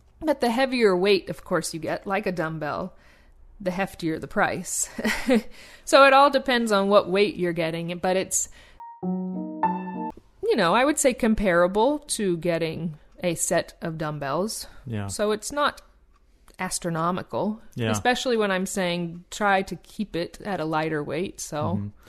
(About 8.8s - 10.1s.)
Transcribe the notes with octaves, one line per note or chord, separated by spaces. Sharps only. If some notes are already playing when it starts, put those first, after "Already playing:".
Already playing: A#5
F#3
A#3 D#4
F#3 A5
A#3 D#4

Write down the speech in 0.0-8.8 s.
But the heavier weight, of course, you get like a dumbbell, the heftier the price. so it all depends on what weight you're getting, but it's